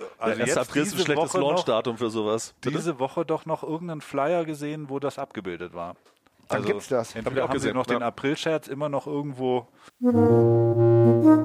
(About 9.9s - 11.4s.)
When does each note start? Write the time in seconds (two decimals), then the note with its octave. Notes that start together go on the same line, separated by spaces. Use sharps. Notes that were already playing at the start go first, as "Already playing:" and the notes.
10.01 B3
10.13 G#2 A#3
10.28 A#2
10.74 A#2
11.04 A#3
11.22 D#4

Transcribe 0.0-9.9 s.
also Der 1. jetzt April ist ein diese schlechtes Woche noch, Launchdatum für sowas. Bitte? diese Woche doch noch irgendeinen Flyer gesehen, wo das abgebildet war. Dann gibt's das. Entweder auch haben sie gesehen, noch den ja. April-Scherz immer noch irgendwo